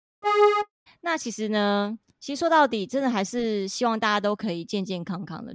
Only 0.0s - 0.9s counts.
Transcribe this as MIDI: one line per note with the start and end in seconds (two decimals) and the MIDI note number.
0.24 0.61 68